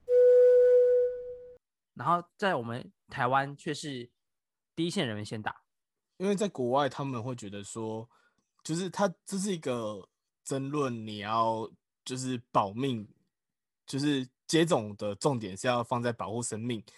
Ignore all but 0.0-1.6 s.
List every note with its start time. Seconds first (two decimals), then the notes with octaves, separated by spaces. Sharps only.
0.08 B4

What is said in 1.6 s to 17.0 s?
然后在我们台湾却是第一线人员先打？因为在国外他们会觉得说，就是他这是一个争论，你要。就是保命，就是接种的重点是要放在保护生命